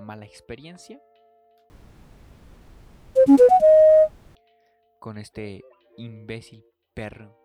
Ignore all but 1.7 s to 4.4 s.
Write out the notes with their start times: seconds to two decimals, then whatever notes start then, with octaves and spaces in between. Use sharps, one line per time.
3.16 C5
3.27 C#4
3.39 B4
3.50 F#5
3.61 D#5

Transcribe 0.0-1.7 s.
mala experiencia